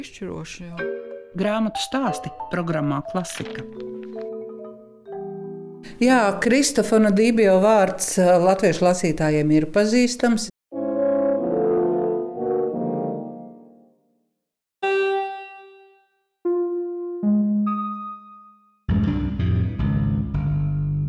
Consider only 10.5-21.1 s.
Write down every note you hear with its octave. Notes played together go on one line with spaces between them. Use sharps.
G#2 C#4 E4 C5 C#5
D2 F3 A3 B3 F4 A4
D2 B2 A#3 F#4
D3 D#3 F3 G3 G#3 A#3
G4
F4
G#3
D#6
A1 F#2 G#3
C2 G2 D4
F2 A2 C3
G2
G#1 C#2
G1